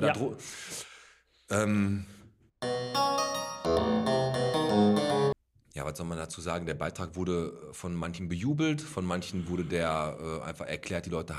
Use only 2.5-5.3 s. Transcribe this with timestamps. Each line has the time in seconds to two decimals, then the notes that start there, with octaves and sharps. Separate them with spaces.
2.62 B2
2.95 C#4
3.18 D#5
3.35 A#5
3.65 E2
3.77 A1
4.07 C3
4.34 B2
4.54 D#3
4.70 G#2
4.97 D3
5.10 C#3